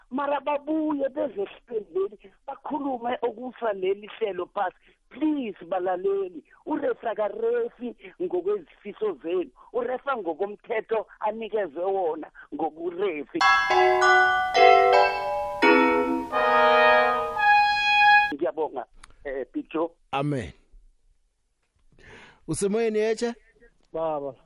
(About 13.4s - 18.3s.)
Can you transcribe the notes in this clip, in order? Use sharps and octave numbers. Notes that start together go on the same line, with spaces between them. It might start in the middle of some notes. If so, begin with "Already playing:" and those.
G5 B5 C#6 E6 G6 G#6
F#4 D#5 F#5 G#5 C6
F#5 D6 F#6
G4 A4 B4 F5 F#5
D5 G#5 B5
C4 E4 G#4 B4 A#5 A#6
A#3 B3 A#4 C5 D#5 G#5
G#5